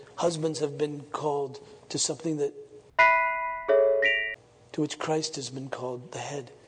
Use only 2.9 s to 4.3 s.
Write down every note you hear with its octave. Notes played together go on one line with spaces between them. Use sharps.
E5 B5 F#6 B6 C7 D#7
G#4 A4 C#5 E5
A#6 B6 D7 F7